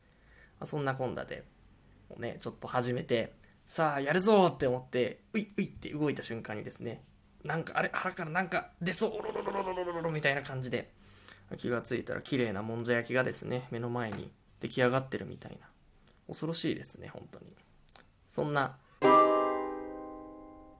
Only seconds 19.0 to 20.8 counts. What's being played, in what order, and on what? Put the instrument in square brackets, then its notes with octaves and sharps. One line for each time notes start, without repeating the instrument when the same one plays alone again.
[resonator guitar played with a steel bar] C4 D#4 G4 G#4 B4 C5